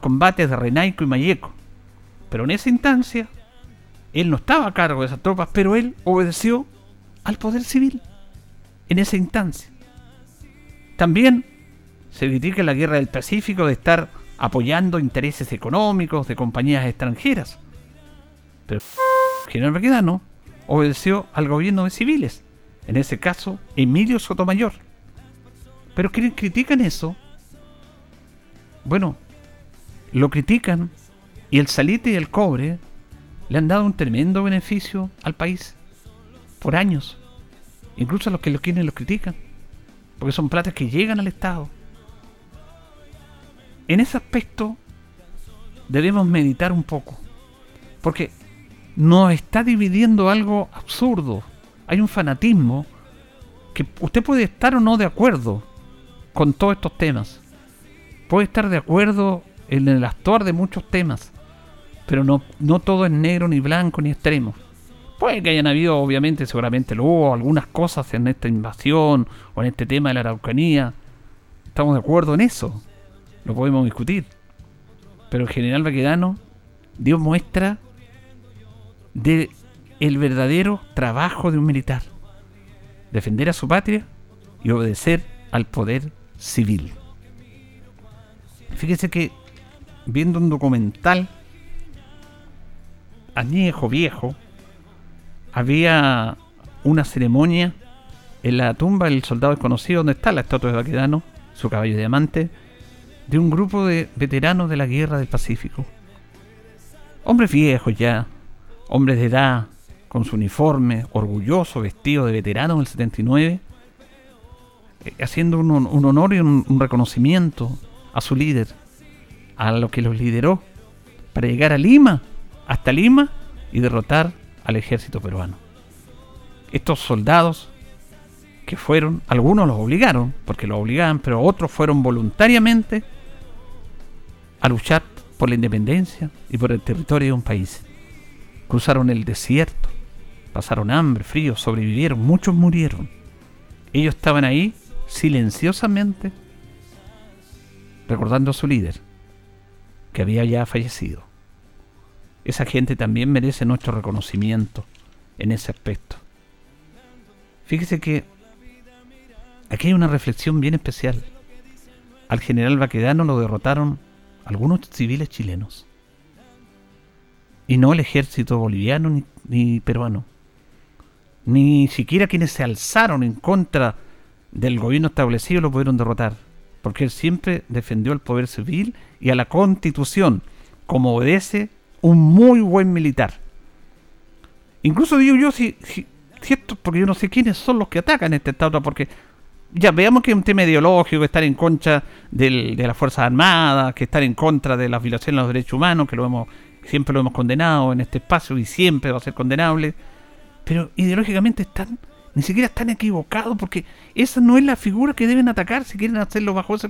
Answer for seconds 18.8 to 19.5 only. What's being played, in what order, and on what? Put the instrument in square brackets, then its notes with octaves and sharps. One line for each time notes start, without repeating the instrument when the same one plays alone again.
[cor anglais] C5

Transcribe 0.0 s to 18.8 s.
combates de Renaico y Mayeco. Pero en esa instancia, él no estaba a cargo de esas tropas, pero él obedeció al poder civil en esa instancia. También se critica la guerra del Pacífico de estar apoyando intereses económicos de compañías extranjeras. Pero